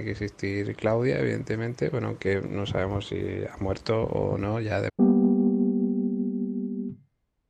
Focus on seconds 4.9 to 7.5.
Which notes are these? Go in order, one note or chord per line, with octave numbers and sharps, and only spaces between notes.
G3 A#3 B3 G4